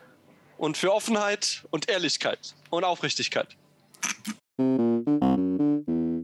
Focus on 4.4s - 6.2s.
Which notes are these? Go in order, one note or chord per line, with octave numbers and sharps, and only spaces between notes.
C3
A#2
D3
C2
F#2
D3
E2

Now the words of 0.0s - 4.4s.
und für Offenheit und Ehrlichkeit und Aufrichtigkeit.